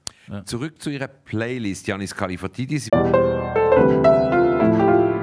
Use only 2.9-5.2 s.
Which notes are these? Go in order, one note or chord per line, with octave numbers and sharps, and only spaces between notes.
E2 B2 G3 D5
C5
A4
C5
D2 C3 E3 G3 B4
E5
F4
A2 F3 A3 E4
G4
F4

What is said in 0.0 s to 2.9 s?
Ja. Zurück zu Ihrer Playlist, Janis Kalifatidis.